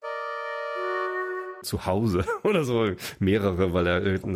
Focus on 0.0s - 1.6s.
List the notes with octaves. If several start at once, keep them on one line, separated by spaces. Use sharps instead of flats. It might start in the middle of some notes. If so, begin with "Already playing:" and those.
A#4 D5 D#5
F#4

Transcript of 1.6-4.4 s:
zu Hause oder so, mehrere, weil er einen